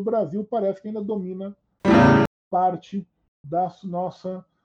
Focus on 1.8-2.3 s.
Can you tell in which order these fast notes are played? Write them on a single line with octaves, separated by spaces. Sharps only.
G3 A2 E2 C#3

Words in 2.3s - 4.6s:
parte da nossa,